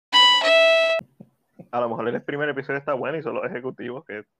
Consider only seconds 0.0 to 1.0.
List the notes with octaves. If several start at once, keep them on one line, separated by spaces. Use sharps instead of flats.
B5
E5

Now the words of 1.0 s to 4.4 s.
A lo mejor el primer episodio está bueno y son los ejecutivos que